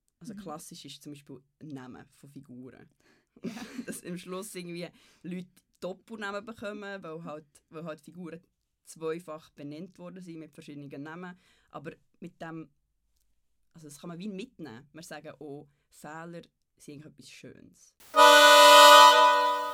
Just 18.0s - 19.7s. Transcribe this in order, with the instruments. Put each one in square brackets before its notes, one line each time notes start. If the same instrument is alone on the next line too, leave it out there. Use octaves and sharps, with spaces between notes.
[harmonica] D4 B4 D#5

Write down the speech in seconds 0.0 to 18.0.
Also klassisch ist zum Beispiel Namen von Figuren. dass am Schluss irgendwie Leute Doppelnamen bekommen, weil halt, weil halt Figuren zweifach benannt worden sind mit verschiedenen Namen. Aber mit dem, also das kann man wie mitnehmen. Wir sagen auch, Fehler sind etwas Schönes.